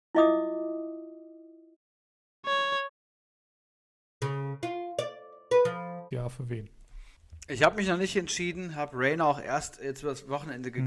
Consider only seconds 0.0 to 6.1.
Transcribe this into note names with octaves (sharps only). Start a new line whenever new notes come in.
E4 F4 D#5 E5 D6 D#6
C#5
C#3
F4
D5
B4
F3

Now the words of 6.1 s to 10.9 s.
ja, für wen? Ich habe mich noch nicht entschieden, habe Rainer auch erst jetzt über das Wochenende mhm,